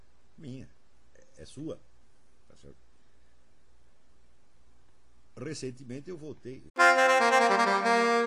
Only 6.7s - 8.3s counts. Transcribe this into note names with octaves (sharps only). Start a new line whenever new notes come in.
C4 F4
C4
C4
A#3
C4
A#3
G3
A#3
G3
A#3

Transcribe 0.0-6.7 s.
minha. É, é sua. Tá certo? Recentemente eu voltei.